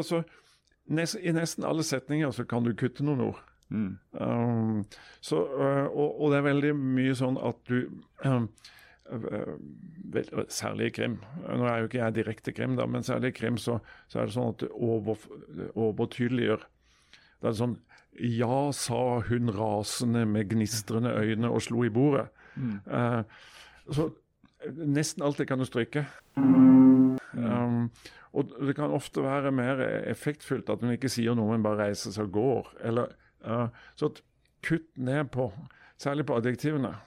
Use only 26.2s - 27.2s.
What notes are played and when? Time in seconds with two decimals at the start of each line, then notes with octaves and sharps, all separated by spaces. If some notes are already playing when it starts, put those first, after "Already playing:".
26.37 C#3
26.43 C3
26.49 F2
26.54 C3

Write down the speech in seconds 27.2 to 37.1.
Mm. Um, og det kan ofte være mer effektfullt at hun ikke sier noe, men bare reiser seg og går. Eller, uh, så kutt ned på Særlig på adjektivene.